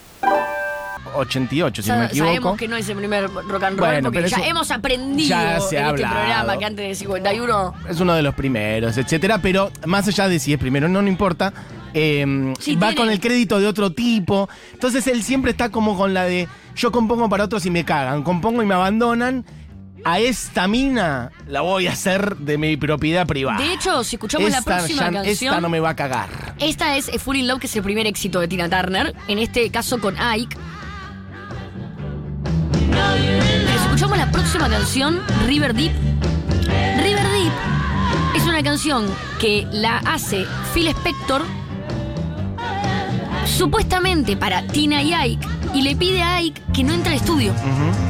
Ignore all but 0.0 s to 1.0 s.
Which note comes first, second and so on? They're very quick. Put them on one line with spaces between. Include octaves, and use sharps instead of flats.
G5 B5 D5 A5